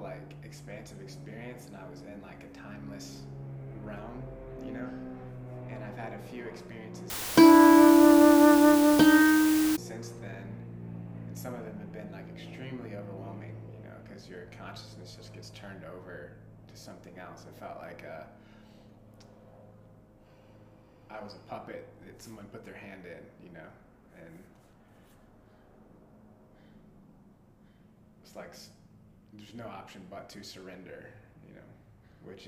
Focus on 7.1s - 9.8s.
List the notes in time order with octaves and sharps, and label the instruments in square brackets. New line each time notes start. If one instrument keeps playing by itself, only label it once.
[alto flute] D4 [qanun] E4
[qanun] D#4